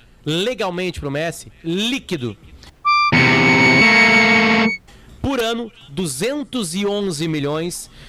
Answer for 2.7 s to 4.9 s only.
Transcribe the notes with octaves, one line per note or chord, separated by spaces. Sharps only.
D6
E2 C3 C#7
A3 A#3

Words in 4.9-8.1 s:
por ano, 211 milhões